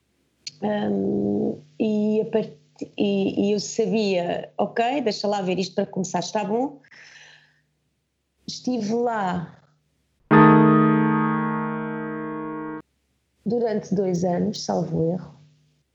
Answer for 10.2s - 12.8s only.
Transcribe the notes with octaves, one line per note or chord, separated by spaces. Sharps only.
D#3 A3 G#4 A5 D#6 A6